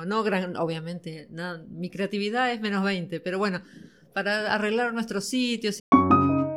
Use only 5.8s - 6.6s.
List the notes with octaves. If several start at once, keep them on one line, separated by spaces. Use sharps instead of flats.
F#2 C#6
C#3 D#6
D#4